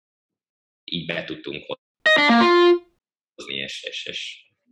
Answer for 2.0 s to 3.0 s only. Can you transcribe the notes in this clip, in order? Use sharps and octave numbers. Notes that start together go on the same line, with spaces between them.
D#5
D4
A#3
F4